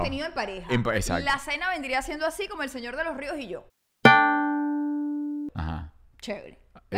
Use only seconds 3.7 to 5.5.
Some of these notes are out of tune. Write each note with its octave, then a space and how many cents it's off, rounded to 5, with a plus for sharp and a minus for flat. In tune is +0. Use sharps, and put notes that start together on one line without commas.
D4 +0 G5 +0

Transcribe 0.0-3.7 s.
hemos tenido en pareja. En exacto. La cena vendría siendo así como el Señor de los Ríos y yo.